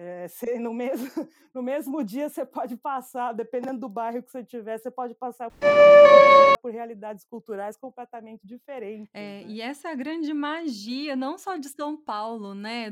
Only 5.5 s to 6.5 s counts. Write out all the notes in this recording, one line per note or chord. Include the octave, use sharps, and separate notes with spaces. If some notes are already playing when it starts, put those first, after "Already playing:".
D5
C#5